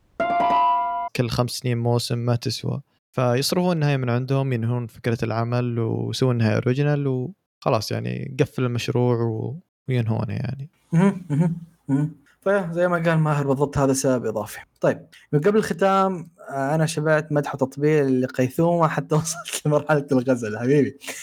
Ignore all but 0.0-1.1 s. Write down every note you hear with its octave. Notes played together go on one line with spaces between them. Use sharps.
F5
D6
B5
B5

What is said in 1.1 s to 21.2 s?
كل خمس سنين موسم ما تسوى. فيصرفون النهاية من عندهم ينهون فكرة العمل ويسوون نهايه اوريجينال وخلاص يعني قفل المشروع وينهونه يعني. فزي ما قال ماهر بالضبط هذا سبب إضافي. طيب من قبل الختام أنا شبعت مدح وتطبيل لقيثومة حتى وصلت لمرحلة الغزل حبيبي.